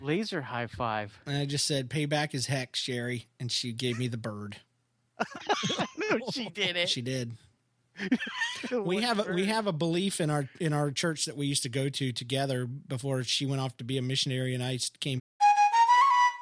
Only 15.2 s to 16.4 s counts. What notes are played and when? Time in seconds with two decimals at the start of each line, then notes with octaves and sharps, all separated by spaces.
15.41 G#5
15.56 G#5
15.72 A#5
15.88 B5
16.02 C#6
16.11 B5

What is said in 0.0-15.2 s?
Laser high five. and I just said, "Payback is heck, Sherry," and she gave me the bird. no, she did it. She did. we have a, we have a belief in our in our church that we used to go to together before she went off to be a missionary and I came